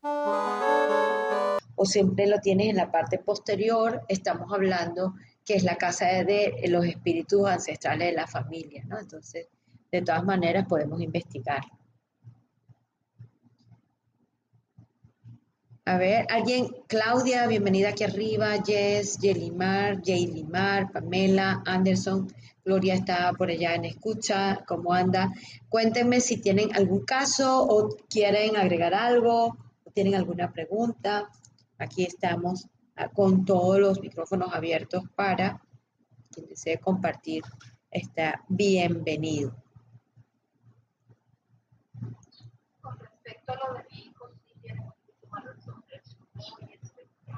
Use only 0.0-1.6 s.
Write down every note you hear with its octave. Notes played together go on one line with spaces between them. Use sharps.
D4
G#3
G#4 B4
B3
A4 C#5
D4
G#3 A4 C#5
B3
G#3 B4 D5